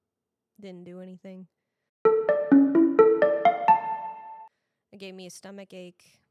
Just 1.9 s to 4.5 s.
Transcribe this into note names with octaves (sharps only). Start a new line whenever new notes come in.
A4
D5
C#4
E4
A4
D5
F5
A5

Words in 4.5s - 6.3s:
It gave me a stomach ache.